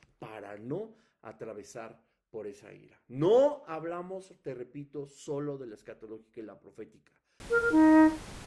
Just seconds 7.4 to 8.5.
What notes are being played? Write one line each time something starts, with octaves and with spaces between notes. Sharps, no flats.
A#4
A#4
D#4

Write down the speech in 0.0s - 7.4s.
para no atravesar por esa ira. No hablamos, te repito, solo de la escatológica y la profética,